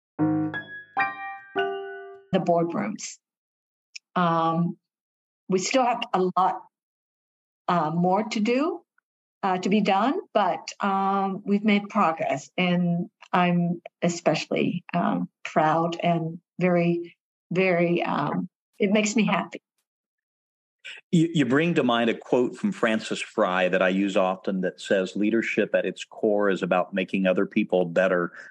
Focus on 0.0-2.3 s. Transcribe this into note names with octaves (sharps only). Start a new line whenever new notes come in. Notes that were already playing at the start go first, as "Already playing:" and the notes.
G#2 D#3
G#6
G5 C6 D6 G6 A#6 D7
G4 F5 F#6 F7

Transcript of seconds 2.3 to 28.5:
the boardrooms. Um, we still have a lot uh, more to do, uh, to be done, but um, we've made progress. And I'm especially um, proud and very, very, um, it makes me happy. You, you, bring to mind a quote from Frances Frei that I use often that says, Leadership at its core is about making other people better